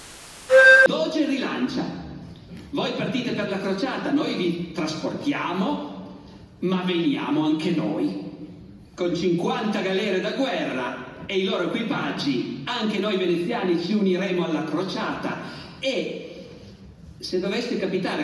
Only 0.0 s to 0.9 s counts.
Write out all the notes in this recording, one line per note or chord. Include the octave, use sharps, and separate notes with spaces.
C5